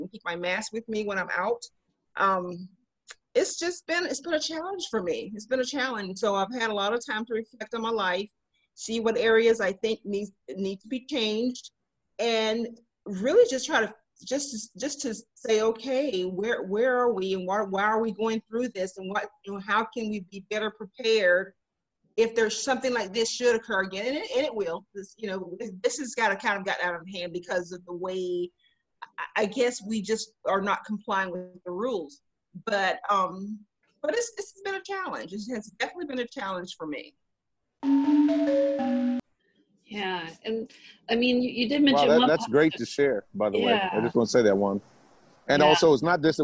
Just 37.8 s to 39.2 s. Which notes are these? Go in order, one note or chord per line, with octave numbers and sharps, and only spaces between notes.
C#4
D4
E5
C#5
B3